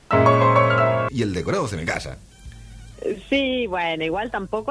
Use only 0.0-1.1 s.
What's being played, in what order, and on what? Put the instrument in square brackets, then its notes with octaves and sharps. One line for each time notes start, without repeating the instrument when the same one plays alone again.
[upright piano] A#2 G#3 C#4 E5 E6
C#5 C#6
C5 C6
C#5 C#6
F6
E5 E6